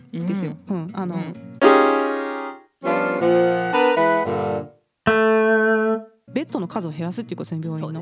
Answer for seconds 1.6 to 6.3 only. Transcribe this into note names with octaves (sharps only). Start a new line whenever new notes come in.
C#4 D#4 F4 G4 G#4
F3 G3 B3 C#4 D4 F4
A#2 F3 F#5
B3 D4 A#4 B4
E3 G#3 B4 E5 F#5
G2 A#2 D3
A3